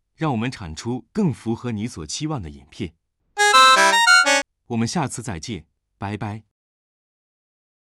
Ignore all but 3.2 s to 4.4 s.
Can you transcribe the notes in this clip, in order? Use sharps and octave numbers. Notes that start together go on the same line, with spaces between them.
G#4
C5 E6
G3 E4
A#5
F#5 F6
C#4 D4